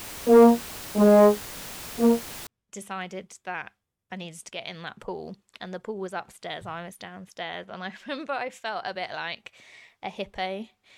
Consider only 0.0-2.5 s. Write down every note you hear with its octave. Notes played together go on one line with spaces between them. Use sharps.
A#3
G#3
A#3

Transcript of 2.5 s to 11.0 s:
decided that i needed to get in that pool. And the pool was upstairs. I was downstairs. And i remember i felt a bit like a hippo